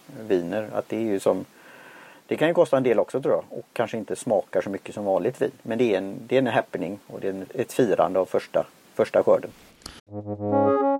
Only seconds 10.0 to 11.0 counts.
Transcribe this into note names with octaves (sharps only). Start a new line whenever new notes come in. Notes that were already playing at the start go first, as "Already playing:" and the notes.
G#2
G#2
G#2
C#4
G#4
C#4